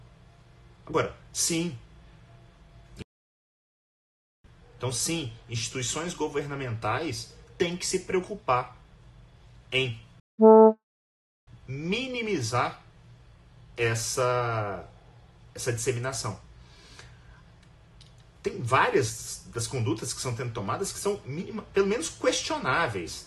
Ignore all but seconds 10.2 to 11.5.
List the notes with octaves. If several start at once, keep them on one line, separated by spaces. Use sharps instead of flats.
A3